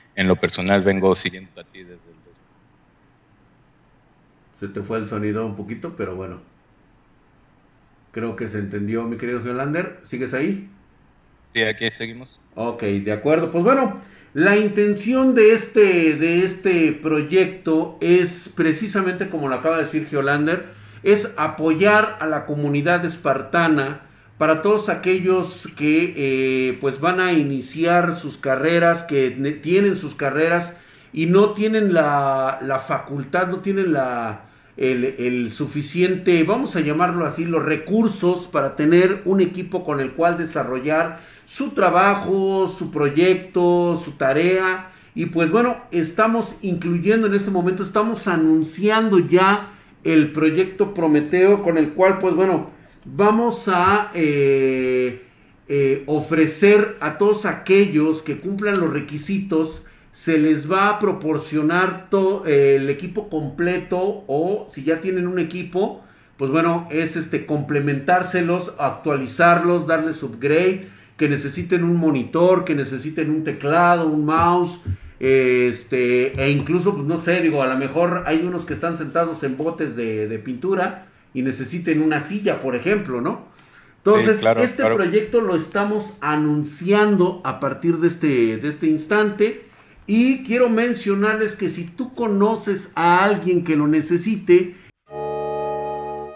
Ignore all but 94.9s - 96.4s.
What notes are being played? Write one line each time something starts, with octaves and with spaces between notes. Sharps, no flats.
D2 D3 D#5 G#5